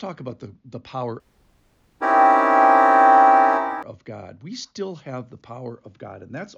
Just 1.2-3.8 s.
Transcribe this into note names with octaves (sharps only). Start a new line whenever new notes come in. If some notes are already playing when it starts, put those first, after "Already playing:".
C4 C#4 D#4 E4 G4 A#4